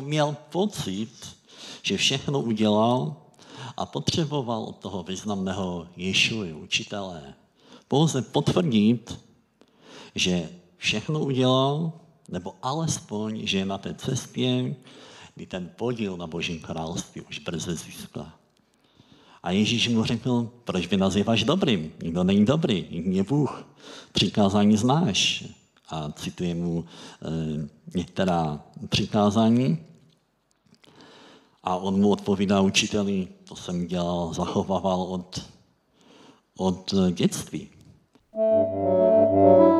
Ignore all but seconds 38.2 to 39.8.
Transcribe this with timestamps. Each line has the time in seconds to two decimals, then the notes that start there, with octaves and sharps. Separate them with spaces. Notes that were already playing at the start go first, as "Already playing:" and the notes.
38.36 A3
38.51 G2
38.67 G2
38.82 F#3
38.97 A3
39.12 G2
39.27 G2
39.42 F#3
39.58 E4